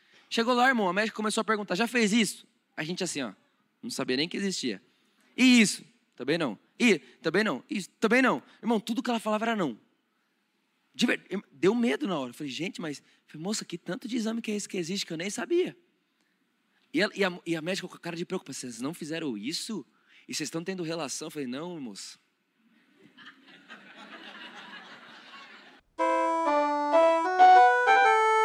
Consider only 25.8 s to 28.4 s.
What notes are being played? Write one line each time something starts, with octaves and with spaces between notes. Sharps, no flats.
E4 C5
D4 D5
E4 E5
F#4
F#5
B4
A4 G5
B4
A4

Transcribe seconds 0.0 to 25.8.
Chegou lá, irmão, a médica começou a perguntar: já fez isso? A gente assim, ó, não sabia nem que existia. E isso? Também não. E também não. Isso também não. Irmão, tudo que ela falava era não. Deu medo na hora. Falei, gente, mas, falei, moça, que tanto de exame que é esse que existe que eu nem sabia. E, ela, e, a, e a médica com a cara de preocupação, vocês não fizeram isso? E vocês estão tendo relação? Eu falei, não, moça.